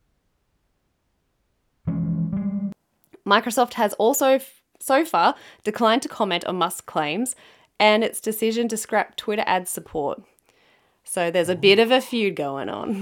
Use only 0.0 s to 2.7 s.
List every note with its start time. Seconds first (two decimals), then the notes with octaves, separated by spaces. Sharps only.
1.87 E3 F3 G#3 C#4
2.33 G3 G#3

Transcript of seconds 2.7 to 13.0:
Microsoft has also, so far, declined to comment on Musk's claims and its decision to scrap Twitter ad support. So there's a bit of a feud going on.